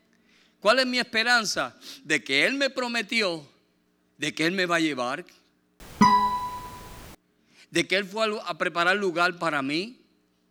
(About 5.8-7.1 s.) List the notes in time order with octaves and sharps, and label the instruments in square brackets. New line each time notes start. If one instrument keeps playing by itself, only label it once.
[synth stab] G#3 B5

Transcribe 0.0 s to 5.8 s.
¿Cuál es mi esperanza? De que Él me prometió, de que Él me va a llevar,